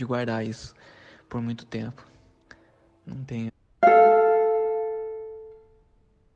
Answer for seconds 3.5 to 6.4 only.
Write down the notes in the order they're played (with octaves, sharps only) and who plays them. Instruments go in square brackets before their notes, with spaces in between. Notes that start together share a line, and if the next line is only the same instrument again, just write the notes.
[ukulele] A4 F5